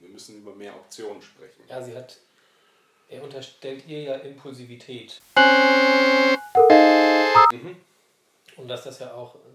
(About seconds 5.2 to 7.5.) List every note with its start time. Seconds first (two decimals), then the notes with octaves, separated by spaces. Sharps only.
5.36 C4 C#4 C5 G#5 F#6 F#7
6.55 A4 A#4 F#5
6.70 D#4 G#4 A4 C5 D#5 F5
7.35 A#5 D#6 E6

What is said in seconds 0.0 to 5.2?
Wir müssen über mehr Optionen sprechen. Ja, sie hat. Er unterstellt ihr ja Impulsivität.